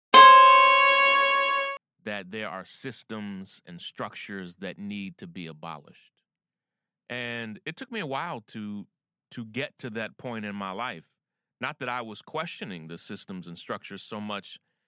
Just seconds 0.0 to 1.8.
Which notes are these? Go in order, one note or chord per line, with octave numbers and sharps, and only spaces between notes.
C5 C#5